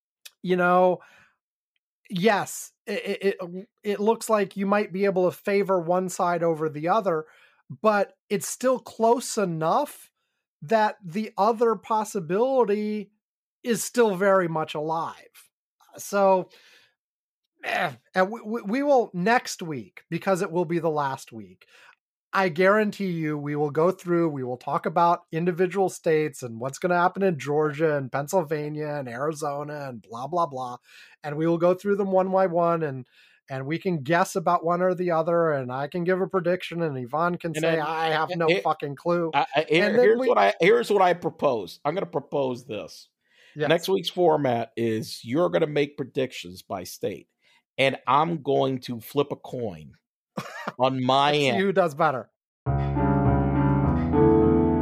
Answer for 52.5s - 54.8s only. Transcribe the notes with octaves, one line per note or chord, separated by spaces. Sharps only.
C#2
C#3 G3 D4
C#2
C#3 G3 D4
E2
D3 A3 E4
E2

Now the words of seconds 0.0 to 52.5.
you know, yes, it, it it looks like you might be able to favor one side over the other, but it's still close enough that the other possibility is still very much alive. So Eh, and we, we will next week because it will be the last week. I guarantee you, we will go through, we will talk about individual states and what's going to happen in Georgia and Pennsylvania and Arizona and blah, blah, blah. And we will go through them one by one and, and we can guess about one or the other. And I can give a prediction and Ivan can And say, then- I have eh, no it- fucking clue. I, I, here- And here's we- what I here's what I propose. I'm going to propose this. Yes. Next week's format is you're going to make predictions by state, and I'm going to flip a coin on my see end who does better.